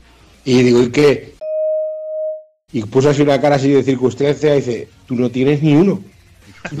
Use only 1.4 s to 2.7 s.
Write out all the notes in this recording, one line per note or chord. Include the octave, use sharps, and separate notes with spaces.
D#5